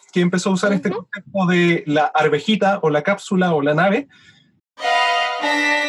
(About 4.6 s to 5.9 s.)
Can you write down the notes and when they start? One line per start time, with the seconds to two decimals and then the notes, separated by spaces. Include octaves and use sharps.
4.82 B4 D#5 F5 F#5
5.41 D4 A#6 B6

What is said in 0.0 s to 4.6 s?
Que empezó a usar este concepto de la arvejita o la cápsula o la nave